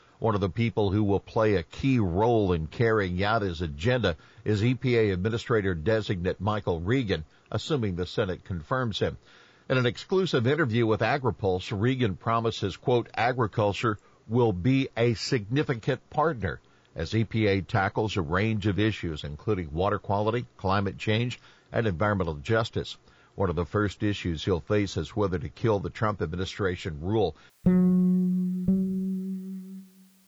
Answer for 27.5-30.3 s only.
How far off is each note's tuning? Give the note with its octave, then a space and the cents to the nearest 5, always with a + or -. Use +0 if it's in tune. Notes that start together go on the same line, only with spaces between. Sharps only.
F#3 -25
F#3 +40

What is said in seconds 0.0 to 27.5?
One of the people who will play a key role in carrying out his agenda is EPA Administrator Designate Michael Regan, assuming the Senate confirms him. In an exclusive interview with AgriPulse, Regan promises, quote, agriculture will be a significant partner as EPA tackles a range of issues, including water quality, climate change, and environmental justice. One of the first issues he'll face is whether to kill the Trump administration rule